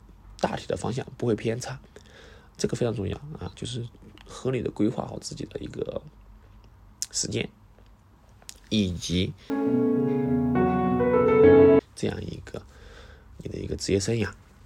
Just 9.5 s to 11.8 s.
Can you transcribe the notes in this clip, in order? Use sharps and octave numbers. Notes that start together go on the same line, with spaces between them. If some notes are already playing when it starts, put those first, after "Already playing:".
Already playing: A3 C#4
B2
C#3
E2
F#3 F#4
B2
B4
C#3 A4
A4
F#2 C#4
E4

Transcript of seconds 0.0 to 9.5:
大体的方向不会偏差，这个非常重要啊！就是合理的规划好自己的一个时间。以及